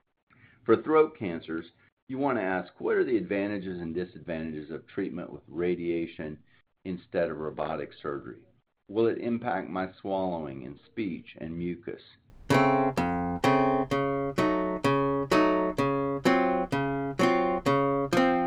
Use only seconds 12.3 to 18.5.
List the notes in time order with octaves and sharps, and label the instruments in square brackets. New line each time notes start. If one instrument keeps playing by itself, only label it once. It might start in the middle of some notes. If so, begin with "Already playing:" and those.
[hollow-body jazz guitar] C#3 A3 C4
F2
C#3 A3 C4
C#3
F#3 A3 D#4
C#3
F#3 A3 D#4
C#3
F#3 C4 F4
C#3
F#3 C4 F4
C#3
F3 C4